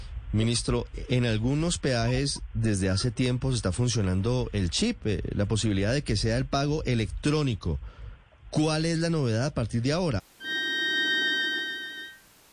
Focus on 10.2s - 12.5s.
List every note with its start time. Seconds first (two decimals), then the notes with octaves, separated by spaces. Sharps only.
10.43 G6 A#6